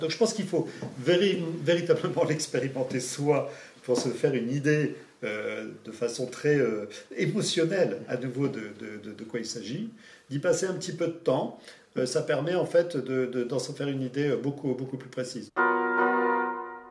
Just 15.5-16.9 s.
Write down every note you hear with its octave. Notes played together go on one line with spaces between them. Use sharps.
F#3 B3 F4 A#4
F#3 B3 F4 A#4